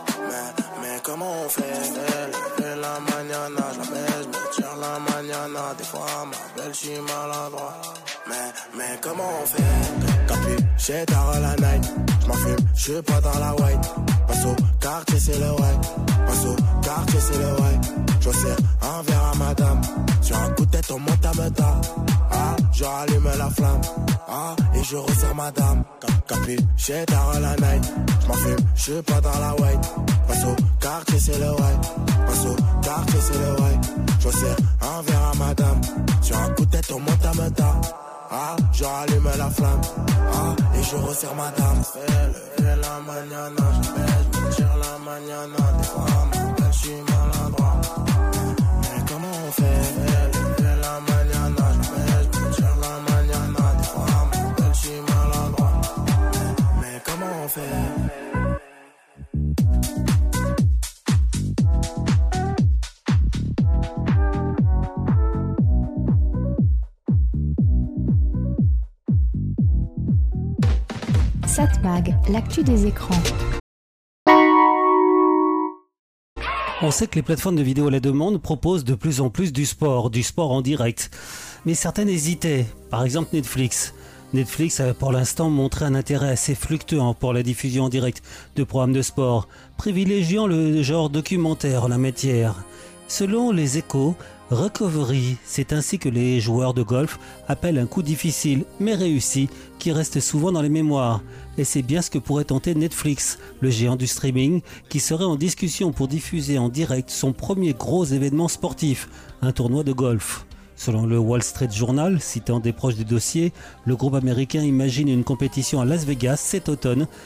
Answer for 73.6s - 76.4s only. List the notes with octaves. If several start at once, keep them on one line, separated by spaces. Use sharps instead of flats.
D#4 F#4 A#5 B5 C#6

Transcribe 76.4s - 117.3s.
On sait que les plateformes de vidéo à la demande proposent de plus en plus du sport, du sport en direct. Mais certaines hésitaient, par exemple Netflix. Netflix a pour l'instant montré un intérêt assez fluctuant pour la diffusion en direct de programmes de sport, privilégiant le genre documentaire en la matière. Selon les échos, recovery, c'est ainsi que les joueurs de golf appellent un coup difficile mais réussi qui reste souvent dans les mémoires. Et c'est bien ce que pourrait tenter Netflix, le géant du streaming, qui serait en discussion pour diffuser en direct son premier gros événement sportif, un tournoi de golf. Selon le Wall Street Journal, citant des proches du dossier, le groupe américain imagine une compétition à Las Vegas cet automne,